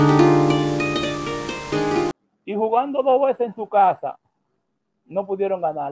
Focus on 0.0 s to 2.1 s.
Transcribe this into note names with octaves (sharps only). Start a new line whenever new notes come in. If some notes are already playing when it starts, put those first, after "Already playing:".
Already playing: D3 G#3 D4 D#4
G4
F4
D5
D#5
D#5
D5
A#4
C5
D#3 G#3 D4 G#4
F4 G4